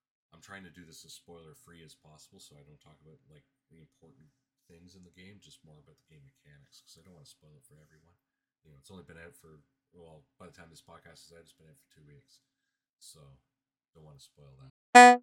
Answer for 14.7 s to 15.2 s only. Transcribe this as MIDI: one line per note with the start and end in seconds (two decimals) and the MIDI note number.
14.95 15.10 59